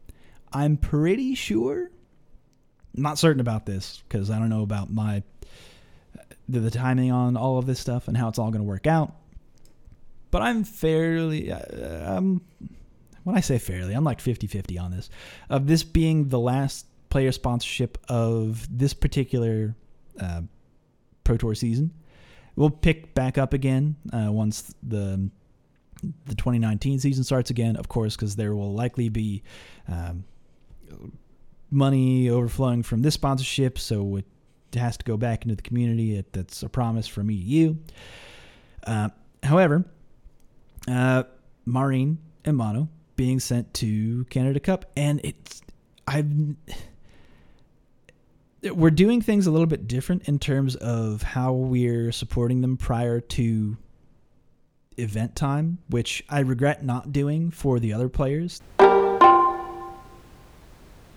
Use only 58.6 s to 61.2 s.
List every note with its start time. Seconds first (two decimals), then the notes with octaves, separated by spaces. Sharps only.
58.79 G3 G4 A#4
59.21 F4 G5